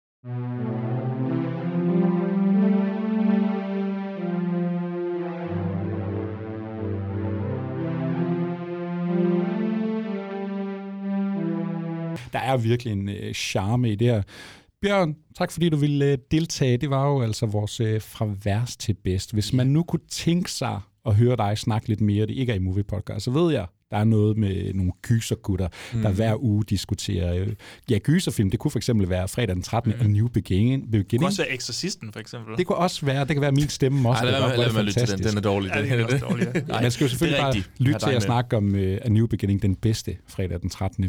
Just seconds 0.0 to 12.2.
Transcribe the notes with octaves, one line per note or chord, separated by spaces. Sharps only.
B2
A2
C3
E3
F3
G3
A3
G3
G3
G3
F3
E3
G2
A2
A2
G2
A2
C3
E3
F3
F3
G3
A3
A3
G3
G3
G3
E3
E3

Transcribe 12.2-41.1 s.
Der er virkelig en øh, charme i det her. Bjørn, tak fordi du ville øh, deltage. Det var jo altså vores øh, fra værst til bedst. Hvis man nu kunne tænke sig at høre dig snakke lidt mere, det ikke er i Movie Podcast, så ved jeg, der er noget med nogle gysergutter, mm. der hver uge diskuterer. øh, Ja, gyserfilm, det kunne for eksempel være fredag den 13. Mm. A New Beginning. Det beginning. kunne også være Exorcisten, for eksempel. Det kunne også være, det kan være min stemme også. Ej, lad det lad at være lytte til den. Den er dårlig. Ja, det er også dårligt, ja. Nej, Man skal jo det selvfølgelig bare lytte til at snakke om uh, A New Beginning, den bedste fredag den 13.